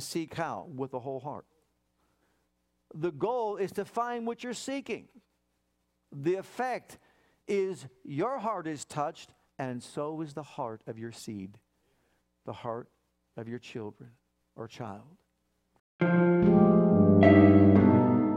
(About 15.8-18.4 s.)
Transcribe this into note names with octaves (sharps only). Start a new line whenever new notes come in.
F3
G#3 A3 G4
G2
D#4 C#5 E5
G#2 B2 D#4 A4